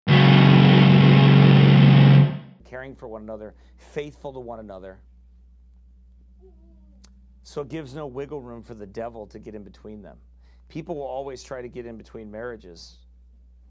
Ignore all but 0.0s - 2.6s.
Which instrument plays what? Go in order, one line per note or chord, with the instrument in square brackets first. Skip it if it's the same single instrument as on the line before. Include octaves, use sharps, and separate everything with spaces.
[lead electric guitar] C#2 F#3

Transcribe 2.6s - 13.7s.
caring for one another, faithful to one another. So it gives no wiggle room for the devil to get in between them. People will always try to get in between marriages.